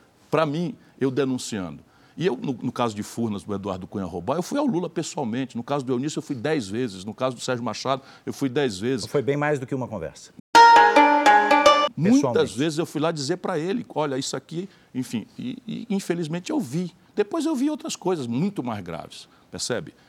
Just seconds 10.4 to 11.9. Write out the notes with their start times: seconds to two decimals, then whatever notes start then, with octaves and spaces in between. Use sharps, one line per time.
10.55 A#4
10.76 G#3
10.96 D4
11.26 G#3
11.51 D4
11.66 D5